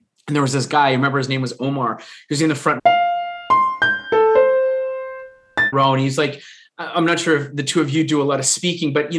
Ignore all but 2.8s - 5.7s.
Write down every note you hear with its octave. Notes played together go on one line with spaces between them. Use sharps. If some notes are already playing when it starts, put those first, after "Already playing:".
F5
C6
G6
A4
C5
A6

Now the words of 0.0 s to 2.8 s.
and there was this guy, I remember his name was Omar, was in the front